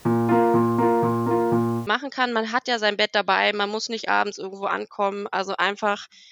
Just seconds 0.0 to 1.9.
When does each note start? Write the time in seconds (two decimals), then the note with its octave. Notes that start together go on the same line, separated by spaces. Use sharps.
0.05 A#2
0.29 A#3 F4
0.54 A#2
0.78 A#3 F4
1.02 A#2
1.26 A#3 F4
1.52 A#2